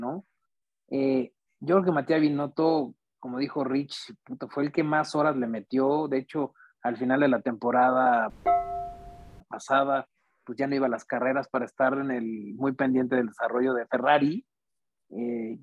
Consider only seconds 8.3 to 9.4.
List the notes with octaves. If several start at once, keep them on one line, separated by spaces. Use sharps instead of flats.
G4 F5 E6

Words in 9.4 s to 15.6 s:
pasada, pues ya no iba a las carreras para estar en el muy pendiente del desarrollo de Ferrari. Eh,